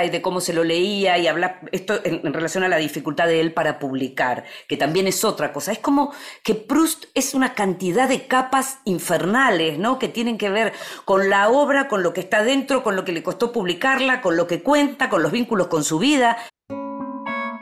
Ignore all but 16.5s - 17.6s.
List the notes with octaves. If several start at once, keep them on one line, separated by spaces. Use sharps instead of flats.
A3 C#4 B5
C4
A#3 C#5 E5 A#5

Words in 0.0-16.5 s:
y de cómo se lo leía y hablas esto en, relación a la dificultad de él para publicar, que también es otra cosa. Es como que Proust es una cantidad de capas infernales, ¿no? Que tienen que ver con la obra, con lo que está dentro, con lo que le costó publicarla, con lo que cuenta, con los vínculos con su vida.